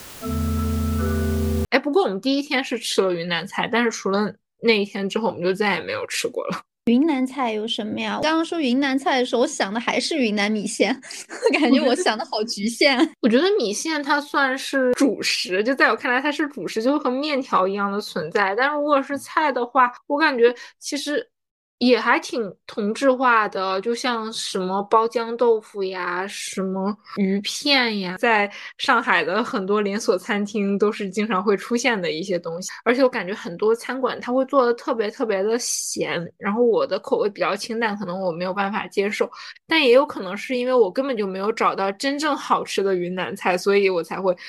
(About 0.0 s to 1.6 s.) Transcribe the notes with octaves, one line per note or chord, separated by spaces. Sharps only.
E2 D3 A3 A4
A4
G4 B4